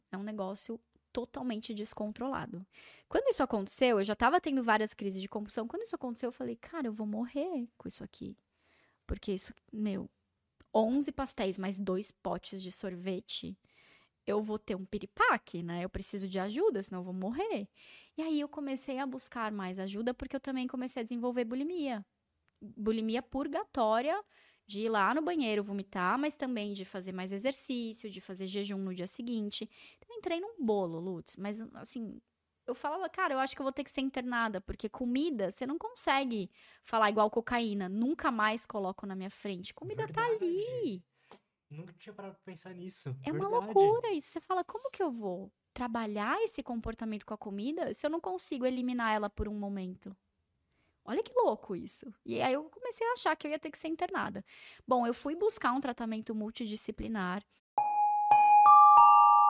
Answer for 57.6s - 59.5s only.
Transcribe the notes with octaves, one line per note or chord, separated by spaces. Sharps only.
G#5
G#5
D6
A#5